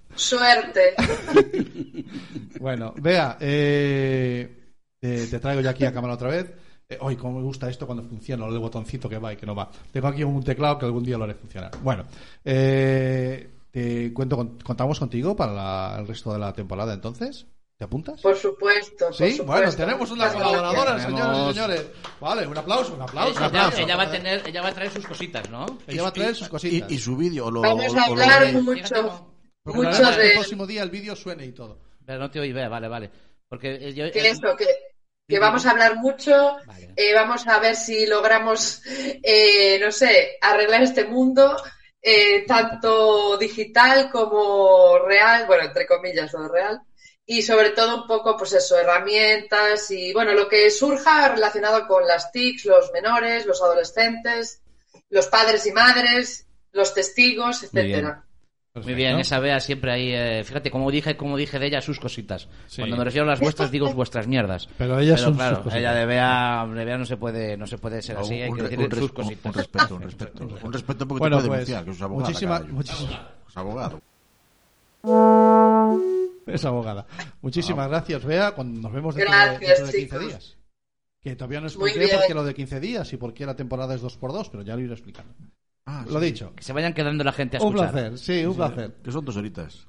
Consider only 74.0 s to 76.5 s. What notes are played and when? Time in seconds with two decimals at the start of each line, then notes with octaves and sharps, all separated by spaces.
75.07 A3 B4
75.90 F#4